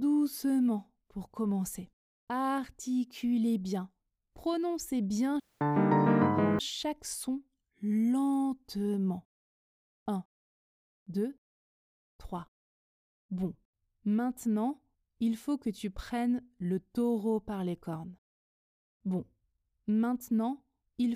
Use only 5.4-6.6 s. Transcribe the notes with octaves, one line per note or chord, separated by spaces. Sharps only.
D3 A5
G3 A#3 D#4
D3 A#5
G3 A#3 D#4
G#2 B5
E3 G#3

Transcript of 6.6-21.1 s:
chaque son lentement. 1, 2, 3. Bon, maintenant, il faut que tu prennes le taureau par les cornes. Bon, maintenant, il